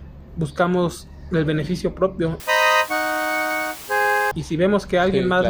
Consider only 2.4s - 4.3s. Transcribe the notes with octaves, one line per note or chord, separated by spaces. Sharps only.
C5 D#5 A#5 B5 D#6
D#4 F#5 C#6
G#4 C5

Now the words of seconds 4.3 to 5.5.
Y si vemos que a alguien Sí, más claro.